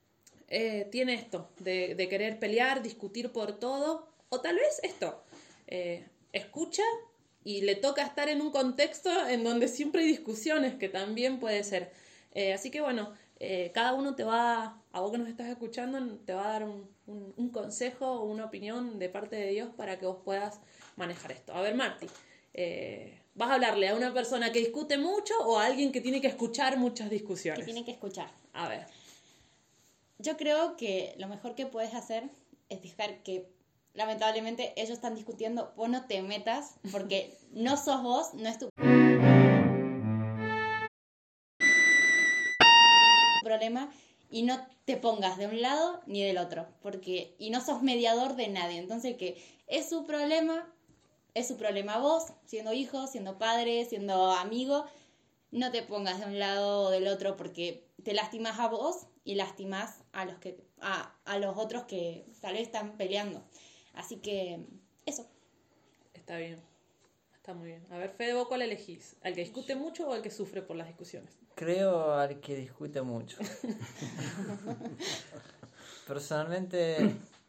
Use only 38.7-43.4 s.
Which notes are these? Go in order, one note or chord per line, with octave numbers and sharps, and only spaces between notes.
C#3 B3 D#4 F#4
C3 F#3 G#3 A#3 B3 D4
C3
A2
A4
B6
A#5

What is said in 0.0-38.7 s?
eh, tiene esto, de, de, querer pelear, discutir por todo, o tal vez esto, eh, escucha y le toca estar en un contexto en donde siempre hay discusiones, que también puede ser. Eh, así que bueno, cada uno te va, a vos que nos estás escuchando, te va a dar un, un, un consejo o una opinión de parte de Dios para que vos puedas manejar esto. A ver, Marti, eh, ¿vas a hablarle a una persona que discute mucho o a alguien que tiene que escuchar muchas discusiones? Que tiene que escuchar. A ver. Yo creo que lo mejor que puedes hacer es dejar que, lamentablemente, ellos están discutiendo, vos no te metas, porque no sos vos, no es tu